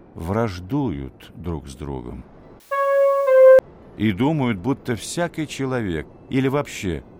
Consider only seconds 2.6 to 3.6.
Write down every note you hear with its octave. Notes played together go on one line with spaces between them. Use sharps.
C#5
C5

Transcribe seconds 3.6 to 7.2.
и думают, будто всякий человек или вообще